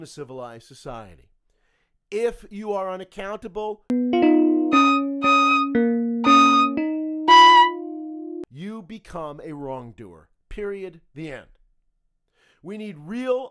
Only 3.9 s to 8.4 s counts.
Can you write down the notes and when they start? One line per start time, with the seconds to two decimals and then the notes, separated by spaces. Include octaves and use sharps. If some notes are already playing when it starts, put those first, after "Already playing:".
Already playing: B3
4.13 F4
4.22 D#4
4.73 C#4 D#6
5.24 C#4 D#6
5.75 A#3
6.26 C#4 D#6
6.77 D#4
7.28 F4 B5